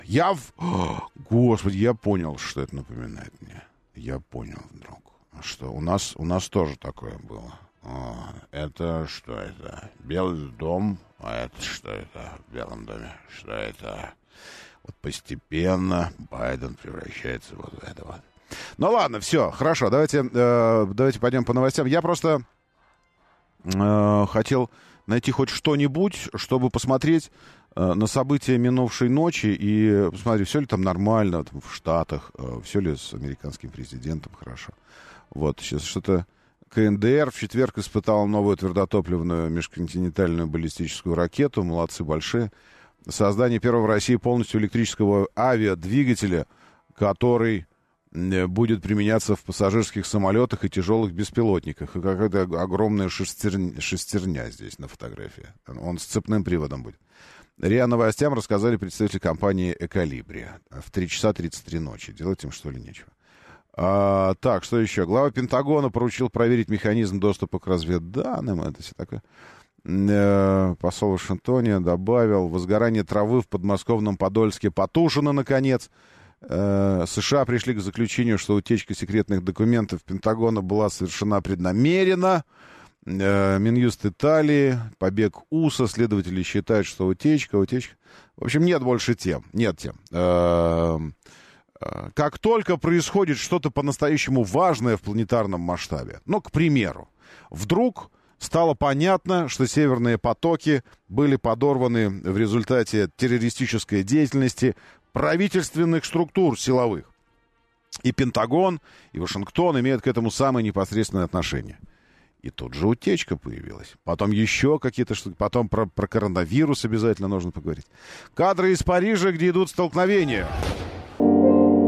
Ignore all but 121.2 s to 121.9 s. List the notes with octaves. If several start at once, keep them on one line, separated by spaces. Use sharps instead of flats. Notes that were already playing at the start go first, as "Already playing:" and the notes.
Already playing: F#2 D3 G3 A#3 D4
C5